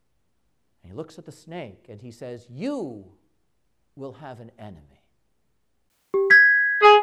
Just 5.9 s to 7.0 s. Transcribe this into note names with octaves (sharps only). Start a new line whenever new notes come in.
G4
G6 G#6 B6
G#4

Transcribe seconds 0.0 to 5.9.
And he looks at the snake and he says, You will have an enemy.